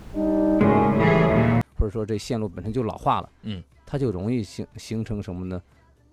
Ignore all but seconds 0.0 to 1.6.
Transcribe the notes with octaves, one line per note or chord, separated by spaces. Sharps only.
G3 D4 D#4
C#2 F#2 A2 G#3 C#4
A2 E3 G3 G#4
D#2 A#2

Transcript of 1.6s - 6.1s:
或者说这线路本身就老化了，嗯，它就容易形形成什么呢？